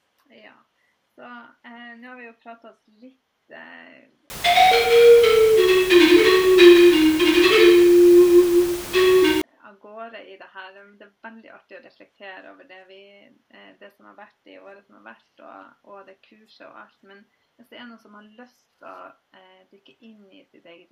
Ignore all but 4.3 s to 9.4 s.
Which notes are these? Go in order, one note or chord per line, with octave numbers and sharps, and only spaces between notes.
F5
F#5
A#4
A#4
A4
F#4
F#4
F4
D#4
F4
A4
F#4
F4
F4
D#4
F4
D#4
F4
F#4
A4
F4
F#4
D#4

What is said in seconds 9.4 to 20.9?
av gårde i det her. Det er veldig artig å reflektere over det, vi, eh, det som har vært i året som har vært, og, og, det kurset og alt. Men hvis det er noen som har lyst til å eh, dykke inn i sitt eget